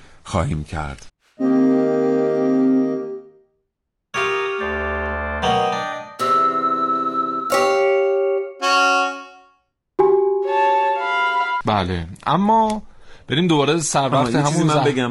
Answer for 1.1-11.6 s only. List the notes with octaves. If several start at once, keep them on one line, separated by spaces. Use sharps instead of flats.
D#3 A#3 C4 G4 D#5
F4 G4 A#4 C#5 D#6
D2 C5 D5
B2 F#3 A#3 D#5 G5
D4
E2 C3 E6
G4 C#5 F5
C#4 F#4
F#4 G4 G#5
C#5 A5
F5 B5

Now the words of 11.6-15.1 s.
بله اما بریم دوباره سر وقت همون من بگم.